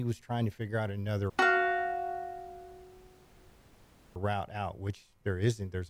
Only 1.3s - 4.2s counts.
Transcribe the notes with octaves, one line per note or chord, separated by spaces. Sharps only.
F#4 F5